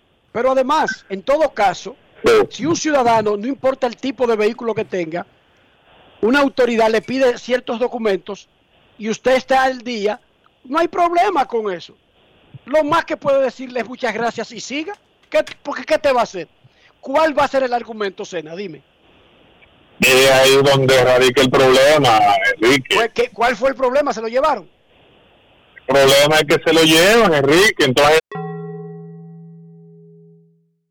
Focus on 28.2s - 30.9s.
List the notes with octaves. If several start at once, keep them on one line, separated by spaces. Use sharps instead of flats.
E3 G#4